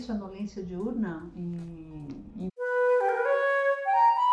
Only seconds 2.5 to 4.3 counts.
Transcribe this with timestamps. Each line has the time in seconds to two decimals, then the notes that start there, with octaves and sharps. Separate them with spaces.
2.58 B4
3.01 G4
3.09 A#4
3.17 B4
3.25 C#5
3.86 G5
3.94 A#5
4.17 B5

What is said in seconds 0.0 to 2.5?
sonolência diurna em, em